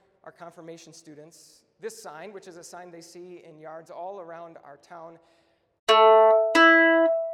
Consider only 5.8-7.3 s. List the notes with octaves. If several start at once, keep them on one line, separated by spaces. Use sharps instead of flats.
A3
E4